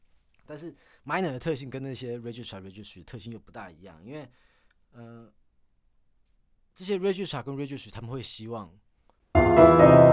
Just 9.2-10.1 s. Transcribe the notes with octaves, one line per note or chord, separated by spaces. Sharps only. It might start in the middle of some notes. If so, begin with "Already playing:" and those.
E2 F4 F5
E3 E4 E5
C3 D#4 D#5